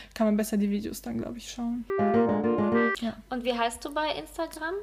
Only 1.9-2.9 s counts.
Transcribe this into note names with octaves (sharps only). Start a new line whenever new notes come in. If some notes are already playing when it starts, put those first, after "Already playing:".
Already playing: G4
G#3 F4
A#2 A#3
D3 G#3
A#3 F4
G#3 D4
A#3 G4